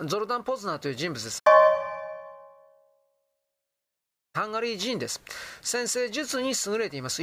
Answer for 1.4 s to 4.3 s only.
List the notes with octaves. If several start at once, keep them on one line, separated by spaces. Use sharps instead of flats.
C#5 D#5 G#5 C6 C#6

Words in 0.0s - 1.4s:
ゾルダン・ポズナーという人物です。